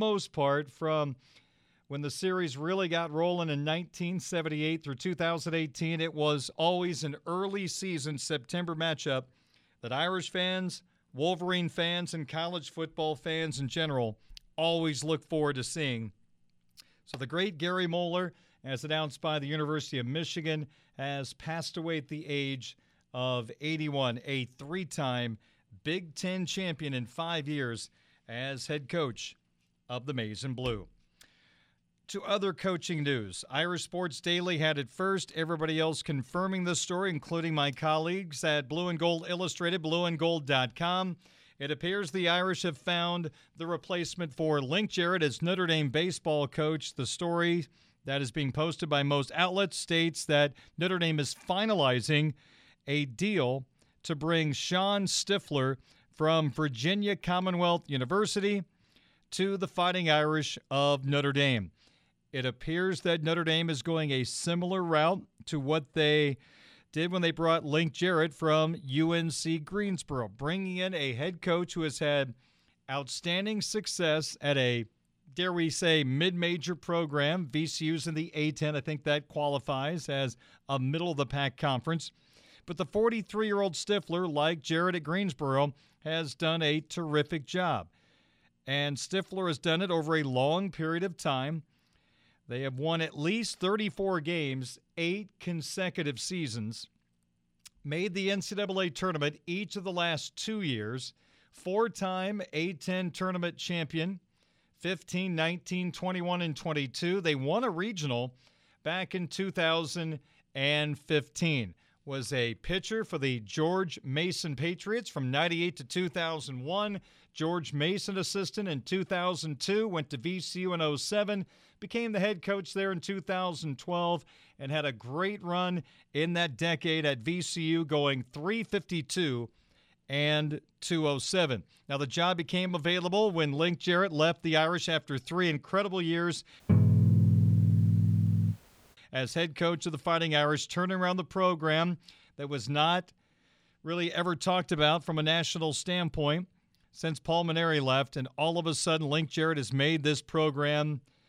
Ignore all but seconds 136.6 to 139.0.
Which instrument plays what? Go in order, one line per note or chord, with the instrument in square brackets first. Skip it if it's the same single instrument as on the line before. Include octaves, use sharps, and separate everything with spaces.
[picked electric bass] G#2 B2 E3 G#3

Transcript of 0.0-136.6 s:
most part, from when the series really got rolling in 1978 through 2018, it was always an early season September matchup that Irish fans, Wolverine fans, and college football fans in general always look forward to seeing. So the great Gary Moeller as announced by the University of Michigan, has passed away at the age of 81, a three time Big Ten champion in five years as head coach of the Maize and Blue. To other coaching news, Irish Sports Daily had it first. Everybody else confirming the story, including my colleagues at Blue and Gold Illustrated, blueandgold.com. It appears the Irish have found the replacement for Link Jarrett as Notre Dame baseball coach. The story that is being posted by most outlets states that Notre Dame is finalizing a deal to bring Shawn Stiffler from Virginia Commonwealth University to the Fighting Irish of Notre Dame. It appears that Notre Dame is going a similar route to what they did when they brought Link Jarrett from UNC Greensboro, bringing in a head coach who has had outstanding success at a dare we say, mid major program. VCU's in the A10. I think that qualifies as a middle of the pack conference. But the 43 year old Stiffler, like Jarrett at Greensboro, has done a terrific job. And Stiffler has done it over a long period of time. They have won at least 34 games, eight consecutive seasons, made the NCAA tournament each of the last two years, four time A10 tournament champion, 15, 19, 21, and 22. They won a regional back in 2015. Was a pitcher for the George Mason Patriots from 98 to 2001. George Mason assistant in 2002. Went to VCU in 07. Became the head coach there in 2012 and had a great run in that decade at VCU, going 352 and 207. Now, the job became available when Link Jarrett left the Irish after three incredible years